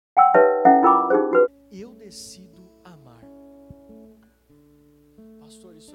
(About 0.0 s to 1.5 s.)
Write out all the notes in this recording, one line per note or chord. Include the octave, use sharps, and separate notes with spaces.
F#5 G5 C6 E6
D#4 G4 B4 C#5 E5 A5
C#4 E4 A4 E5 F#5
E4 F4 A#4 G5 B5 D6
D#4 G4 G#4 C5
D#4 F#4 B4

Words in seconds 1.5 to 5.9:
Eu decido amar. Pastor, isso